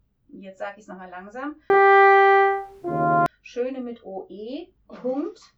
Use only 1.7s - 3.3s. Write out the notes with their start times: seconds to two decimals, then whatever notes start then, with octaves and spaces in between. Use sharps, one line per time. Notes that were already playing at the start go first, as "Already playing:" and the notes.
Already playing: G4
2.85 D#2 C#3 F4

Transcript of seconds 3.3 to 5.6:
Schöne mit OE. Punkt